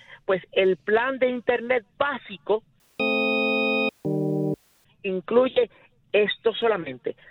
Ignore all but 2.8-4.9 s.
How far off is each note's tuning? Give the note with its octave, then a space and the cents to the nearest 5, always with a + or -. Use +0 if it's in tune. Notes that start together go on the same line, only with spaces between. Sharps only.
A3 +0 C4 +15 D#6 +0
D#3 -35 G3 -15